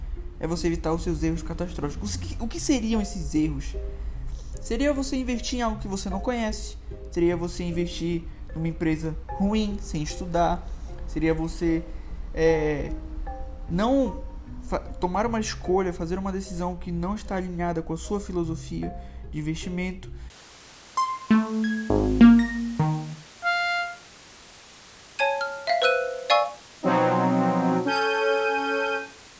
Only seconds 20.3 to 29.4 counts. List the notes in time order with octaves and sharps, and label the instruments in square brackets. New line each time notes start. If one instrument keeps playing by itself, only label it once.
[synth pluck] C6
A3
G#6
G#1
A#3
A#6
D#3
[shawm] F5
[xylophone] C#5 G#5 A5 G#6 D#7
F6
E5 F5
B4 C5 E6 F#6 D#7
D5 F5 G#5 C#6 E6
[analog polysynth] B2 F3 F#3 C4 D#4
C#4 A4 G6 D#7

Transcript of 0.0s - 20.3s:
é você evitar os seus erros catastróficos. O que seriam esses erros? Seria você investir em algo que você não conhece, seria você investir numa empresa ruim, sem estudar, seria você é, não tomar uma escolha, fazer uma decisão que não está alinhada com a sua filosofia de investimento,